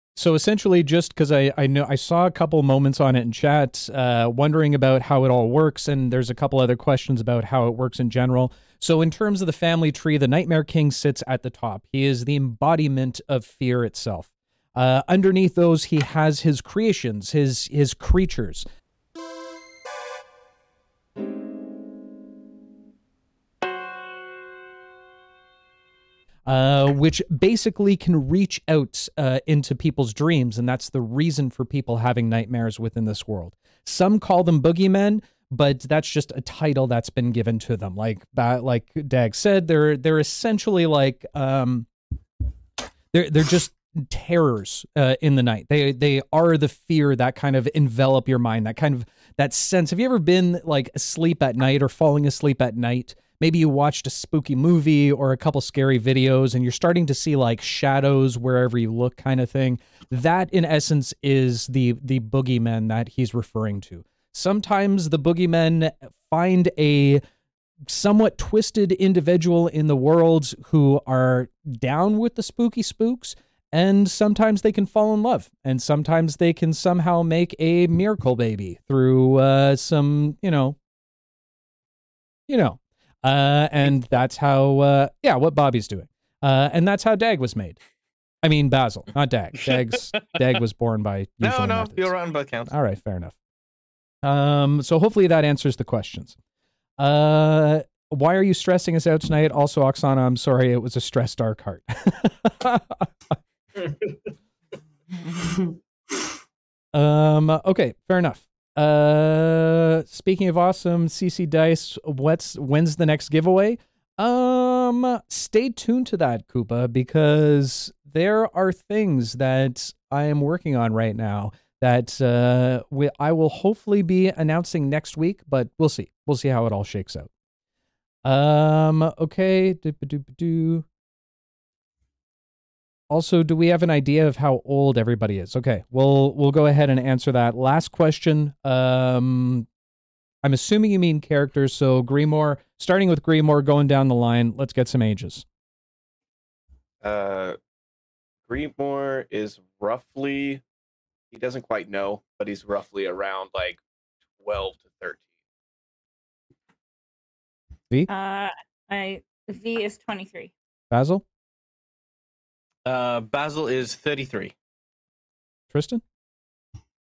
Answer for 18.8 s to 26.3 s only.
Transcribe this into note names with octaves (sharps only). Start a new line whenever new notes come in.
E4 C5
C7
B4 C5 D5 F#5 G#5 D6
G#3 A3 C4 C#4 D#4 G4
F#3 F#4 C5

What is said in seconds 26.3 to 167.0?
uh, which basically can reach out uh, into people's dreams, and that's the reason for people having nightmares within this world. Some call them boogeymen but that's just a title that's been given to them. Like like Dag said, they're they're essentially like um, they're they're just terrors uh, in the night. They they are the fear that kind of envelop your mind. That kind of that sense. Have you ever been like asleep at night or falling asleep at night? Maybe you watched a spooky movie or a couple scary videos and you're starting to see like shadows wherever you look kind of thing. That in essence is the the boogeyman that he's referring to. Sometimes the boogeymen find a somewhat twisted individual in the world who are down with the spooky spooks and sometimes they can fall in love and sometimes they can somehow make a miracle baby through uh, some you know you know Uh, and that's how, uh, yeah, what Bobby's doing. Uh, and that's how Dag was made. I mean, Basil, not Dag. Dag's, Dag was born by No, no, methods. you're right on both counts. All right, fair enough. Um, so hopefully that answers the questions. Uh, why are you stressing us out tonight? Also, Oksana, I'm sorry, it was a stressed dark heart. um, okay, fair enough. Uh, speaking of awesome, CC Dice, what's when's the next giveaway? Um, stay tuned to that, Koopa, because there are things that I am working on right now that uh, we, I will hopefully be announcing next week, but we'll see. We'll see how it all shakes out. Um, okay. Also, do we have an idea of how old everybody is? Okay, we'll we'll go ahead and answer that. Last question. Um, I'm assuming you mean characters. So Grimoire, starting with Grimoire, going down the line. Let's get some ages. Uh, Grimoire is roughly, he doesn't quite know, but he's roughly around like 12 to 13. Uh, I V is twenty three. Basil, Uh, Basil is 33. Tristan,